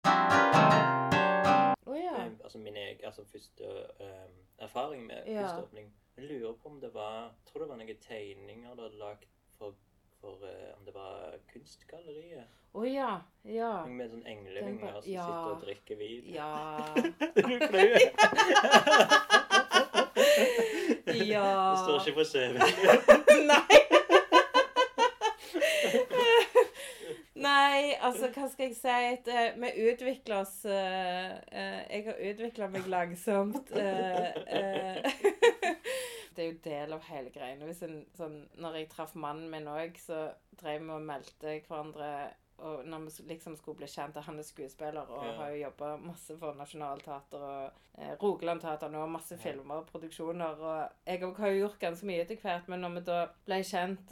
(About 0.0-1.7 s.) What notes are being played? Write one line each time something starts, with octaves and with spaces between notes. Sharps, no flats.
F3 G3 C4 D4 E4 F#4
C#4 F4 G4 A#4 B4
C3 D#3 F#3 G#3 A3 C4
C3 F4 A#4 A#5
F#3 D4 G4 C5 C#5
C#3 G3 B3 C4 D4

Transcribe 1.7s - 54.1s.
Oh, ja. Eh, Altså min egen altså første um, erfaring med Ja. kunståpning. Jeg lurer på om det var Jeg tror det var noen tegninger du hadde lagd for, for uh, Om det var Kunstgalleriet? Å ja. Ja. Med sånn englevinger som ja. sitter og drikker vin. Ja. du flau? Ja. Det står ikke på CV. Nei. Nei, altså, hva skal jeg si? Eh, vi utvikler oss eh, eh, Jeg har utvikla meg langsomt. det er jo del av hele greiene. Hvis en, sånn, når jeg traff mannen min òg, så drev vi og meldte hverandre og når vi liksom skulle bli kjent, og han er skuespiller og Ja. har jo jobba masse for Nationaltheatret og eh, Rogaland Teater nå, masse Ja. filmer og produksjoner. Og jeg har jo gjort ganske mye etter hvert, men når vi da ble kjent,